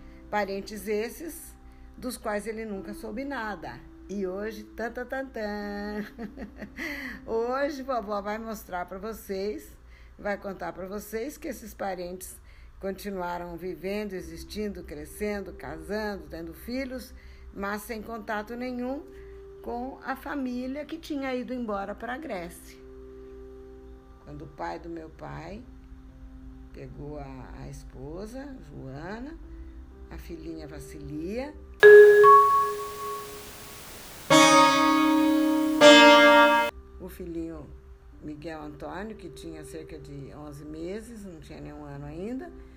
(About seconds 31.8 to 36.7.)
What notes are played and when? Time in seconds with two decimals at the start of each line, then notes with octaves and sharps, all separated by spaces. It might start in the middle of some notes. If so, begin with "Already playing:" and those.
31.83 G#4
32.24 C#6
34.30 C#4 D#4
35.81 A#3 D4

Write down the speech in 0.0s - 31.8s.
Parentes esses dos quais ele nunca soube nada. E hoje, tan, tan, tan, tan. hoje vovó vai mostrar para vocês, vai contar para vocês que esses parentes continuaram vivendo, existindo, crescendo, casando, tendo filhos, mas sem contato nenhum com a família que tinha ido embora para a Grécia. Quando o pai do meu pai pegou a, a esposa, Joana, a filhinha Vassilia,